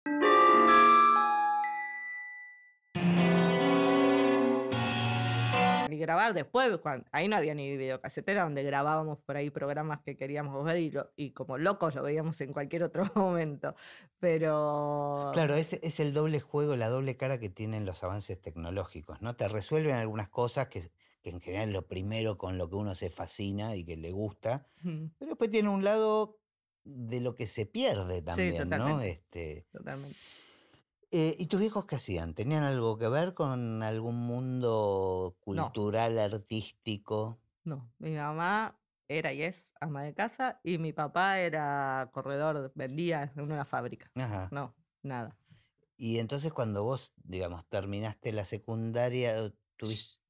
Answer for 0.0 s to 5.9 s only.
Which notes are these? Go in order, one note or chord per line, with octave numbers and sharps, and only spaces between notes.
D4
F4 F#4 G#4 C5 D6 B6
A#3 E4
D6 E6 G#6 D7
G#5
B6
D3 F3
C3 B3
C#4
A#2 F#4 A#4
F#3 B3 D4 C6